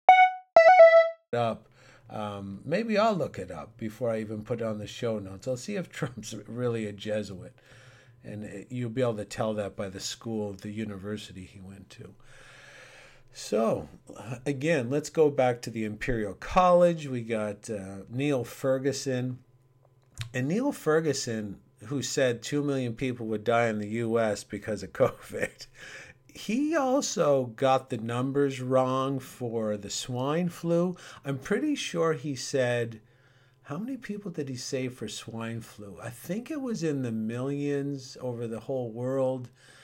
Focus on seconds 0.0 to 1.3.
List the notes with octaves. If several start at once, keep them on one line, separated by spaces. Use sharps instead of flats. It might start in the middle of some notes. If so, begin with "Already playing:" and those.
F#5
E5
F#5
E5